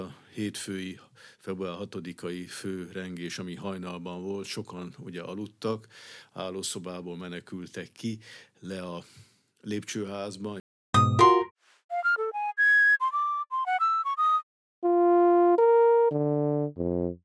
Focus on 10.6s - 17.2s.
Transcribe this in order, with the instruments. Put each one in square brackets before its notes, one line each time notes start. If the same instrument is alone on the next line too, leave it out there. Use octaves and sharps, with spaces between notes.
[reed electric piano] G#2 B2 [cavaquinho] D#6
[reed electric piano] F4 F#4 [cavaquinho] A#4 C6
[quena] F5
F6
A4
G#5
G#6
C6
D6
C6
F#5
E6
C#6
D#6
[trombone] F4
A#4
D3
F2